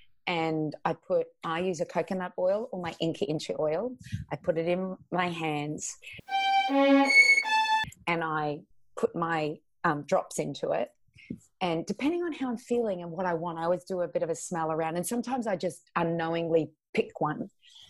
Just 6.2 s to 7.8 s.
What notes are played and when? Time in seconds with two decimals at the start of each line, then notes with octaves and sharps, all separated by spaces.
6.31 G5
6.72 C#4
7.08 C#7
7.46 A5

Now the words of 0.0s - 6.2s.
and I put I use a coconut oil or my Inca Inchi oil. I put it in my hands,